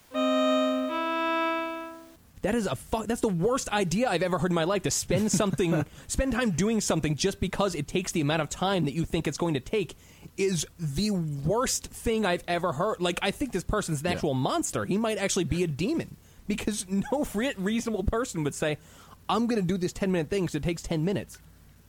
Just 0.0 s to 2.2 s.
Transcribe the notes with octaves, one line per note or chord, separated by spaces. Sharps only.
C4 D#5
E4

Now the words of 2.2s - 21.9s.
That is a fuck. That's the worst idea I've ever heard in my life. To spend something, spend time doing something just because it takes the amount of time that you think it's going to take, is the worst thing I've ever heard. Like I think this person's an Yeah. actual monster. He might actually be a demon because no re- reasonable person would say, "I'm going to do this 10 minute thing because it takes 10 minutes."